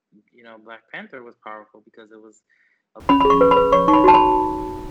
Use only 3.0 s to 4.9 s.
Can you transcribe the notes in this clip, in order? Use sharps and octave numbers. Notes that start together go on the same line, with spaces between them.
C#4 B5
G#4 B5
C#6
B4
B5
B4
C#5 C#6
D#4 C#6
B5
F#4 A5
B5